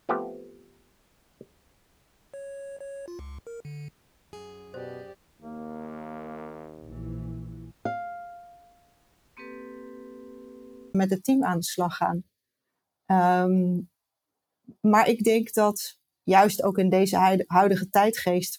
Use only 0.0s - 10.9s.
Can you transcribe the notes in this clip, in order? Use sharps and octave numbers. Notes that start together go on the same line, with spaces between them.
F3 A3 B3 C4 G4
C#5
C#5
F4
C#2
A#4
D3
F#2 G#4
B2 G4 C5 D5
D#2 A#3
A#1 E3
F5
A#3 C4 G4 A4 B4